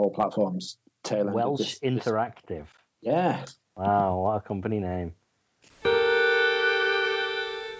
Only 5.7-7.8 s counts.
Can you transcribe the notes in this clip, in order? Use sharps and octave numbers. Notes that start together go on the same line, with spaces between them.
G4 A4 A#4 F#6